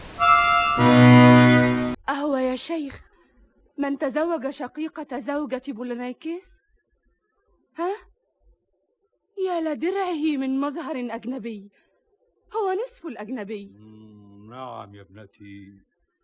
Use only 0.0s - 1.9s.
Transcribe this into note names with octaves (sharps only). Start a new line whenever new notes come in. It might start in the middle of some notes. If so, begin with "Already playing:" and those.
F5 D6 E6
B2 D#4 B4